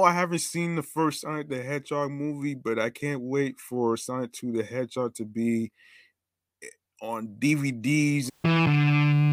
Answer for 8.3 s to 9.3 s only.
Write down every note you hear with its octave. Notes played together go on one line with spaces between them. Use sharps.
E3
D3